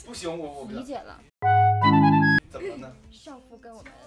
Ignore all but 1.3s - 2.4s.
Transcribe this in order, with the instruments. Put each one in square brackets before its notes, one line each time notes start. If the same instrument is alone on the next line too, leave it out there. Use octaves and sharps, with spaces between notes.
[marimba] G#2 [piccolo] F#5
[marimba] D#3 G#3 C#4 E4 [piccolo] B5
[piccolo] A5
G#5
A5
G#6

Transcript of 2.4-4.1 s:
怎么了呢？少妇跟我们。